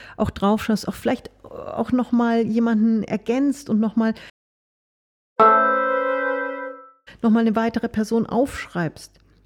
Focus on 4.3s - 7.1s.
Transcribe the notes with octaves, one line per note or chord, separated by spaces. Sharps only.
A3 C#4 B4 C5 E6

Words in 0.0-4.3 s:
auch drauf schaust, auch vielleicht auch nochmal jemanden ergänzt und nochmal